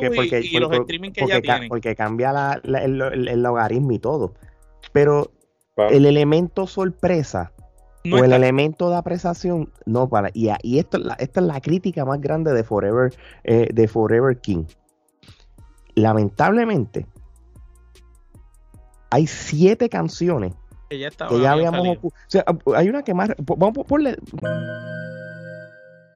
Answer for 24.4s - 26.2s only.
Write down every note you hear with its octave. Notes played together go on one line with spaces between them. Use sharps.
A#2 E3 C5 D#5 F#6 G6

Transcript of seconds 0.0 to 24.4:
porque, y, los streaming que ya tienen. Porque cambia el, logaritmo y todo. Pero el elemento sorpresa o el elemento de apreciación no para. Y, y esto, esta es la crítica más grande de Forever, eh, de Forever King. Lamentablemente, hay siete canciones que ya, habíamos o sea, hay una que más vamos a ponerle,